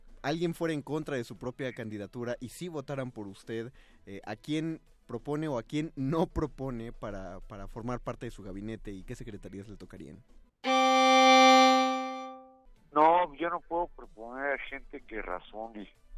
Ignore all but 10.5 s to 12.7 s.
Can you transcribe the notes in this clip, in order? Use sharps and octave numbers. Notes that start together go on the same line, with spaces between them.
C4 D6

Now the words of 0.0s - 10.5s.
alguien fuera en contra de su propia candidatura y sí votaran por usted, eh, ¿a quién propone o a quién no propone para, para formar parte de su gabinete y qué secretarías le tocarían?